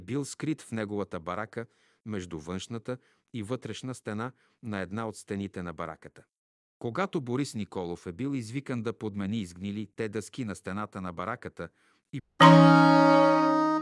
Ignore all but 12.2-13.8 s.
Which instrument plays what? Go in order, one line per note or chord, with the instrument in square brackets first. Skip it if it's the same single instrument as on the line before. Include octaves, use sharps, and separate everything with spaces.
[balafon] E3 A#5 C6 [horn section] C#4 [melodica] D#4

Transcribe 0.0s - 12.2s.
е бил скрит в неговата барака между външната и вътрешна стена на една от стените на бараката. Когато Борис Николов е бил извикан да подмени изгнили те дъски на стената на бараката и